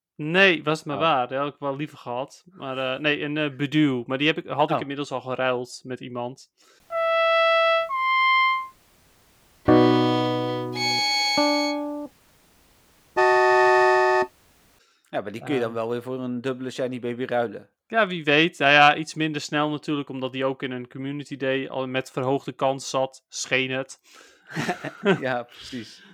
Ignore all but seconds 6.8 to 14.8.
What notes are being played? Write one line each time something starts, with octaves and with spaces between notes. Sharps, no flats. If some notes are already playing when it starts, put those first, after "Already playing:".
E5
C6
B2 B3 D#4 F#4 D5
G#5 C#7
D4
F#4 D#5 A5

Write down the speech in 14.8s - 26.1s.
Ja, maar die kun je dan Eh. wel weer voor een dubbele shiny baby ruilen. Ja, wie weet. Nou ja, iets minder snel natuurlijk, omdat die ook in een community day al met verhoogde kans zat. Scheen het. ja, precies.